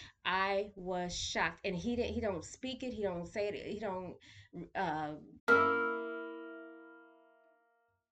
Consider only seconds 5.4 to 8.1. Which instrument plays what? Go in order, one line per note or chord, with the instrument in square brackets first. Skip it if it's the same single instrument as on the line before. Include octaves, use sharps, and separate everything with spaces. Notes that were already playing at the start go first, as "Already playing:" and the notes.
[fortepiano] A#3 [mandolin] E4 [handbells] F6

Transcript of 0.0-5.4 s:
I was shocked and he didn't he don't speak it he don't say it he don't uh